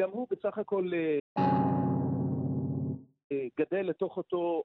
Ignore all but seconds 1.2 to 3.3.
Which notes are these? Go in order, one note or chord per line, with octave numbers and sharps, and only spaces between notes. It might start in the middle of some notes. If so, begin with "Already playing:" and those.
D2 G2 C3 F#3 C#4 G#5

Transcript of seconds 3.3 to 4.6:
גדל לתוך אותו